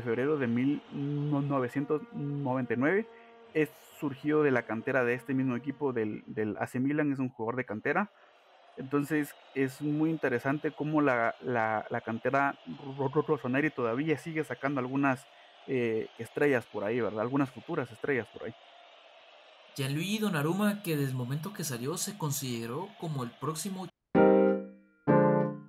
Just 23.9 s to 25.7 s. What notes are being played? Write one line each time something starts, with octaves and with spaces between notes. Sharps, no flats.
G3 C4 D#4 A#4
D3 F3 G#3 D4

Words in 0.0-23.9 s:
febrero de 1999. Es surgido de la cantera de este mismo equipo del, del AC Milan, es un jugador de cantera. Entonces es muy interesante cómo la, la, la cantera Rossoneri todavía sigue sacando algunas eh, estrellas por ahí, ¿verdad? Algunas futuras estrellas por ahí. Gianluigi Donnarumma, que desde el momento que salió se consideró como el próximo